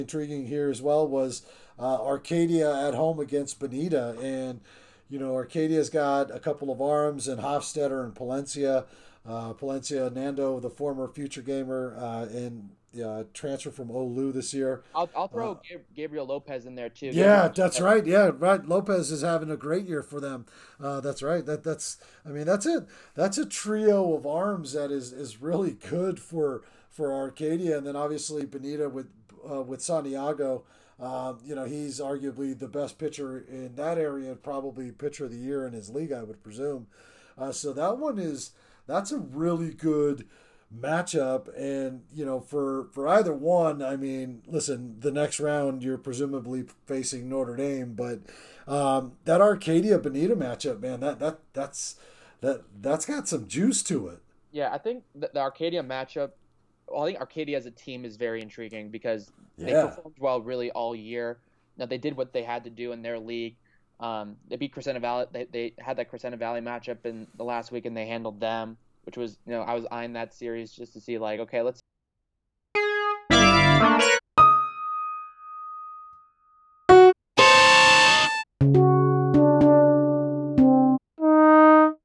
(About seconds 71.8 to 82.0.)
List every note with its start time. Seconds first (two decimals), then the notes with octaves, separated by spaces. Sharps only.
72.75 G#4
73.30 G1 E4 D5 E5 F5 D6
73.80 A3 A#3 D4
73.99 A#4 B4 C#5 C#6 F#6
74.38 D#6
76.89 F#4
77.39 D#4 C5 C#5 A5
78.61 C#3
78.75 F#4
79.34 D4
79.61 D4
80.58 C4
81.20 D#4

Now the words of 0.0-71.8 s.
intriguing here as well was uh, Arcadia at home against Bonita. And, you know, Arcadia's got a couple of arms and Hofstetter and Palencia. Uh, Palencia Nando, the former future gamer, uh, and uh, transfer from Olu this year. I'll, I'll throw uh, Gabriel Lopez in there too. Yeah, that's right. Yeah, right. Lopez is having a great year for them. Uh, that's right. That that's. I mean, that's it. That's a trio of arms that is is really good for for Arcadia, and then obviously Bonita with uh, with Santiago. Um, you know, he's arguably the best pitcher in that area, probably pitcher of the year in his league, I would presume. Uh, so that one is that's a really good matchup, and you know, for for either one, I mean, listen, the next round you're presumably facing Notre Dame, but um, that Arcadia Bonita matchup, man, that that that's that that's got some juice to it. Yeah, I think the, the Arcadia matchup well, I think Arcadia as a team is very intriguing because yeah. they performed well really all year. Now they did what they had to do in their league. Um, they beat Crescenta Valley. They, they had that Crescenta Valley matchup in the last week, and they handled them, which was you know I was eyeing that series just to see like okay, let's